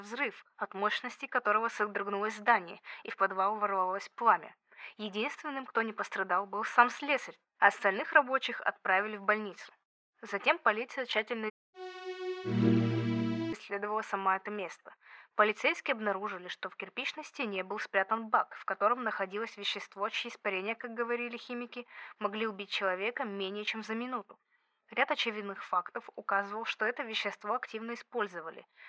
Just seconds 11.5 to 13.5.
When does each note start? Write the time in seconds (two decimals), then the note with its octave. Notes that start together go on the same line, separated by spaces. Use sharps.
11.73 F#4
12.43 A#2 G3 A#3 E4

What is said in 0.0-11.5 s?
взрыв, от мощности которого содрогнулось здание, и в подвал ворвалось пламя. Единственным, кто не пострадал, был сам слесарь, а остальных рабочих отправили в больницу. Затем полиция тщательно